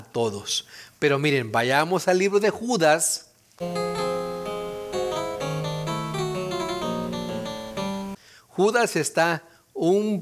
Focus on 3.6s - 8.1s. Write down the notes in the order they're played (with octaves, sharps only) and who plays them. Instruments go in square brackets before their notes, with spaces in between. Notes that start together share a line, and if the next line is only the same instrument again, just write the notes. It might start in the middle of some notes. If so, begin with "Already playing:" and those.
Already playing: [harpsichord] G#2 F3
G#4
A4
C4 G#4
G#3
G#2 F#4
D#4
E4
D#3 C#4
D4
A3 E4
G4
F#4
F#3
F4
E4
F4
A#1 D#4
D4
A2
D4
G3 D4